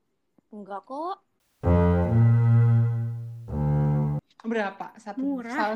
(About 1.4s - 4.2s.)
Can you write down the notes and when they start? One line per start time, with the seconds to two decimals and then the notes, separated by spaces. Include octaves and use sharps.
1.64 F2
2.09 A#2
3.49 D2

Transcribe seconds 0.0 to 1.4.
Enggak kok.